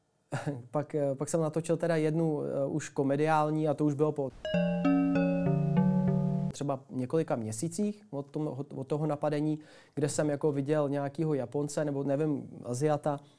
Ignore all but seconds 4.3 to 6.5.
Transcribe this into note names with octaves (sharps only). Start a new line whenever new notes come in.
D#5
F3 D5
C#4 D5
F3 C#5
D3
F#3
D3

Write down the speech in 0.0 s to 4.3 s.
pak, eh, pak jsem natočil teda jednu uh, už komediální a to už bylo po